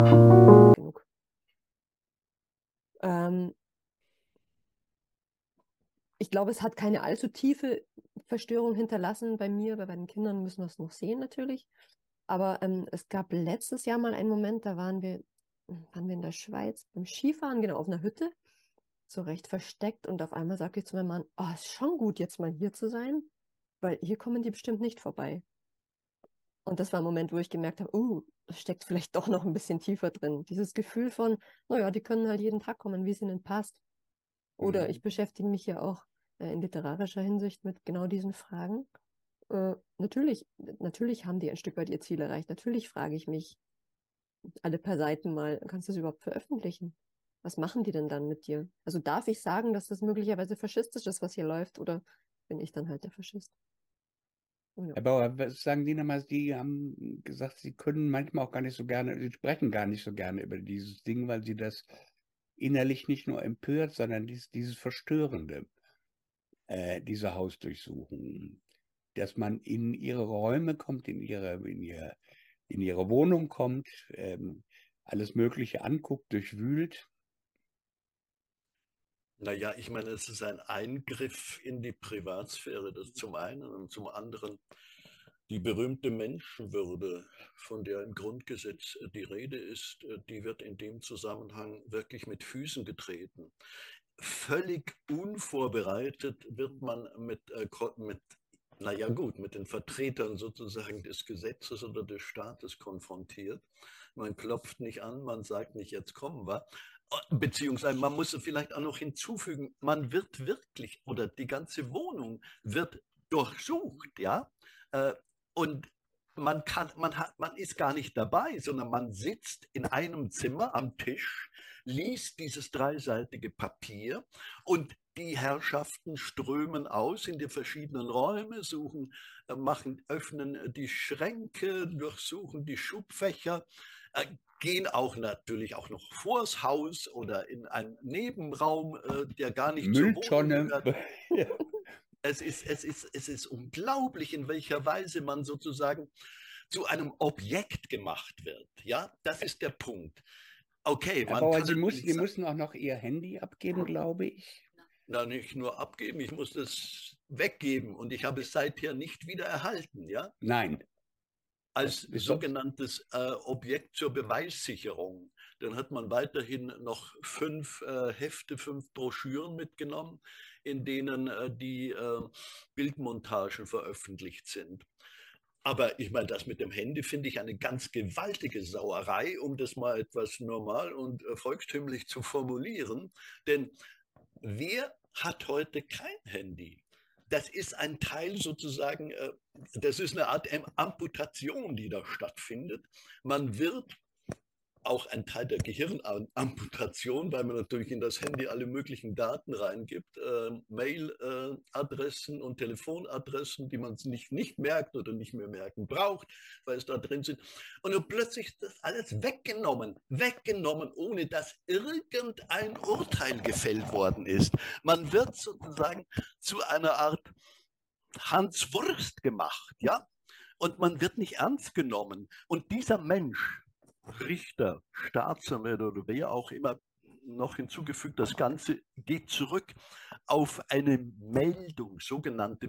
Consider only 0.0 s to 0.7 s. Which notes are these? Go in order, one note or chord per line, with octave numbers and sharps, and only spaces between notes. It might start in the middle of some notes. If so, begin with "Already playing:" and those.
Already playing: A#2
A#2
F#4
G#3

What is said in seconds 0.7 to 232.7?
genug. Ähm, ich glaube, es hat keine allzu tiefe Verstörung hinterlassen bei mir, bei den Kindern müssen wir es noch sehen natürlich. Aber ähm, es gab letztes Jahr mal einen Moment, da waren wir, waren wir in der Schweiz beim Skifahren, genau auf einer Hütte, so recht versteckt. Und auf einmal sagte ich zu meinem Mann, oh, ist schon gut, jetzt mal hier zu sein, weil hier kommen die bestimmt nicht vorbei. Und das war ein Moment, wo ich gemerkt habe, uh, das steckt vielleicht doch noch ein bisschen tiefer drin. Dieses Gefühl von, naja, die können halt jeden Tag kommen, wie es ihnen passt. Oder mhm. ich beschäftige mich ja auch äh, in literarischer Hinsicht mit genau diesen Fragen. Äh, natürlich, natürlich haben die ein Stück weit ihr Ziel erreicht. Natürlich frage ich mich alle paar Seiten mal, kannst du das überhaupt veröffentlichen? Was machen die denn dann mit dir? Also darf ich sagen, dass das möglicherweise faschistisch ist, was hier läuft, oder bin ich dann halt der Faschist? Ja. Herr Bauer, was sagen die nochmal? Die haben gesagt, sie können manchmal auch gar nicht so gerne, sie sprechen gar nicht so gerne über dieses Ding, weil sie das innerlich nicht nur empört, sondern dieses, dieses Verstörende, äh, diese Hausdurchsuchungen, dass man in ihre Räume kommt, in ihre, in ihre, in ihre Wohnung kommt, ähm, alles Mögliche anguckt, durchwühlt. Naja, ich meine, es ist ein Eingriff in die Privatsphäre, das zum einen und zum anderen die berühmte Menschenwürde, von der im Grundgesetz die Rede ist, die wird in dem Zusammenhang wirklich mit Füßen getreten. Völlig unvorbereitet wird man mit, äh, mit naja gut, mit den Vertretern sozusagen des Gesetzes oder des Staates konfrontiert. Man klopft nicht an, man sagt nicht, jetzt kommen wir. Beziehungsweise man muss vielleicht auch noch hinzufügen, man wird wirklich oder die ganze Wohnung wird durchsucht, ja. Äh, und man kann, man hat, man ist gar nicht dabei, sondern man sitzt in einem Zimmer am Tisch, liest dieses dreiseitige Papier und die Herrschaften strömen aus in die verschiedenen Räume, suchen, äh, machen, öffnen die Schränke, durchsuchen die Schubfächer, äh, gehen auch natürlich auch noch vors Haus oder in einen Nebenraum, äh, der gar nicht Mülltonne. ja. Es ist, es, ist, es ist unglaublich, in welcher Weise man sozusagen zu einem Objekt gemacht wird. Ja, das ist der Punkt. Okay, man Aber Sie, muss, Sie müssen auch noch Ihr Handy abgeben, glaube ich. Na, nicht nur abgeben, ich muss es weggeben und ich habe es seither nicht wieder erhalten, ja? Nein als sogenanntes äh, Objekt zur Beweissicherung. Dann hat man weiterhin noch fünf äh, Hefte, fünf Broschüren mitgenommen, in denen äh, die äh, Bildmontagen veröffentlicht sind. Aber ich meine, das mit dem Handy finde ich eine ganz gewaltige Sauerei, um das mal etwas normal und volkstümlich zu formulieren. Denn wer hat heute kein Handy? das ist ein Teil sozusagen, äh, das ist eine Art Amputation, die da stattfindet. Man wird auch ein Teil der Gehirnamputation, weil man natürlich in das Handy alle möglichen Daten reingibt, äh, Mail-Adressen und Telefonadressen, die man nicht, nicht merkt oder nicht mehr merken braucht, weil es da drin sind. Und dann plötzlich ist das alles weggenommen, weggenommen, ohne dass irgendein Urteil gefällt worden ist. Man wird sozusagen zu einer Art Hans Wurst gemacht, ja? Und man wird nicht ernst genommen. Und dieser Mensch, Richter, Staatsanwälte oder wer auch immer noch hinzugefügt, das Ganze geht zurück auf eine Meldung, sogenannte